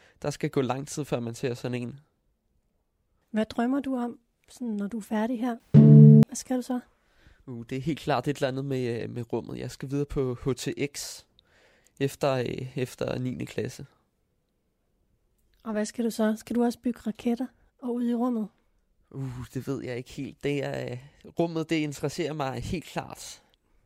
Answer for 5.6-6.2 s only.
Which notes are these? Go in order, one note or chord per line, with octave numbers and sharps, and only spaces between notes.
D3 A3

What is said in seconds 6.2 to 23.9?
Hvad skal du så? Uh, det er helt klart et eller andet med, øh, med rummet. Jeg skal videre på HTX efter, øh, efter 9. klasse. Og hvad skal du så? Skal du også bygge raketter og ud i rummet? Uh, det ved jeg ikke helt. Det er, øh, rummet det interesserer mig helt klart.